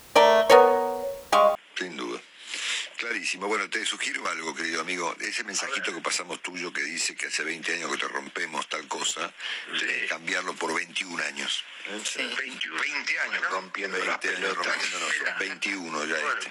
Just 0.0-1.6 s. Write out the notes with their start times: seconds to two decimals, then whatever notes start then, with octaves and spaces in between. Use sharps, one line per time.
0.15 A3 A#4 D5
0.50 B3 A#4 C#5
1.32 G3 G#3 F5 C#6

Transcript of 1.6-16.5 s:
Sin duda. Clarísimo. Bueno, te sugiero algo, querido amigo. Ese mensajito que pasamos tuyo que dice que hace 20 años que te rompemos tal cosa, tenés que cambiarlo por 21 años. Sí. 21, 20 años Bueno, rompiendo las 20 años pelotas. rompiéndonos, son 21 ya Bueno, este.